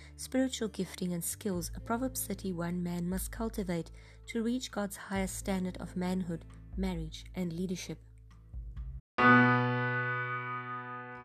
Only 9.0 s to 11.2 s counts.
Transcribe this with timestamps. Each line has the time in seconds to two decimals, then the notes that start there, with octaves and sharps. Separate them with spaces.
9.18 B2 B3